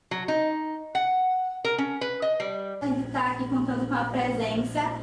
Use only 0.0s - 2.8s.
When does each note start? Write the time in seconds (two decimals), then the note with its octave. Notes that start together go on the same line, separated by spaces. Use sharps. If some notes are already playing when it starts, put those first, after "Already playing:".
0.11 F#3
0.28 D#4
0.95 F#5
1.65 A#4
1.78 C#4
2.01 B4
2.22 D#5
2.40 G3